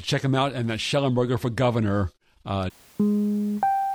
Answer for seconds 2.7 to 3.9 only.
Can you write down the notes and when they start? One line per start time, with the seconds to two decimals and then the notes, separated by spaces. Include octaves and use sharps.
3.00 G#3
3.63 G5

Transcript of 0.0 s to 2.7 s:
check him out, and that Shellenberger for Shellenbergerforgovernor.com. Uh,